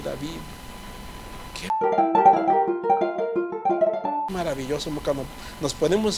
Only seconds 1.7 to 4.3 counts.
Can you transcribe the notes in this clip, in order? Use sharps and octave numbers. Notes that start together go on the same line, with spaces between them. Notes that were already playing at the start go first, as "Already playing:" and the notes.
Already playing: A5
G4 A#4
F5
E4 G5
G4 A#4 A5
G5
E4 F5
G4 A#4 G5
F4
A#4
G5
F4 F5
A#4 F5
F4
A4
G5
F4 F5
E5
A4
F5
D4 A5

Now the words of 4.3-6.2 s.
maravilloso, cuando nos ponemos